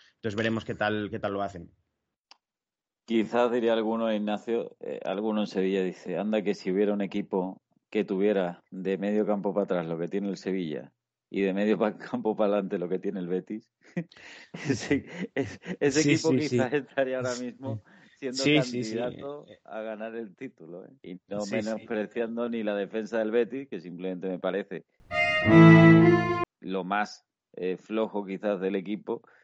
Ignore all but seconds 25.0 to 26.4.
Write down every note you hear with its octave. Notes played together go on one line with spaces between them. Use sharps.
D#5 F5
A2 E3 E4
F4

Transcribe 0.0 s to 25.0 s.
Entonces veremos qué tal, qué tal lo hacen. Quizás diría alguno, Ignacio, eh, alguno en Sevilla dice, anda que si hubiera un equipo que tuviera de medio campo para atrás lo que tiene el Sevilla y de medio campo para adelante lo que tiene el Betis, ese, equipo quizás estaría ahora mismo siendo candidato a ganar el título. ¿eh? Y no menospreciando ni la defensa del Betis, que simplemente me parece